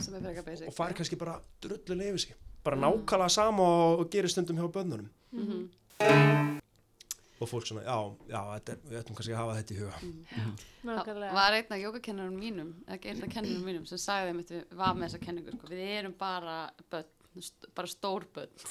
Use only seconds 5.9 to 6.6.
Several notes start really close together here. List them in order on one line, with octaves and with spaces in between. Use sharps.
G#3 A3 D3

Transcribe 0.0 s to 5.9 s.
sem er frekar basic og fari kannski bara drullulega yfir sig bara nákvæmlega sama og, gerir stundum hjá bönnunum